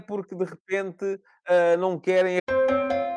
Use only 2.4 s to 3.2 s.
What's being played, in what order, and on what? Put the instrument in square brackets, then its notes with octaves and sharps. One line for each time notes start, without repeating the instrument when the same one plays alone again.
[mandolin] C4 [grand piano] C5
[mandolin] C4 [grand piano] C#5
[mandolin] F4 [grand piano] C#5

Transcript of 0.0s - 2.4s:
porque de repente uh, não querem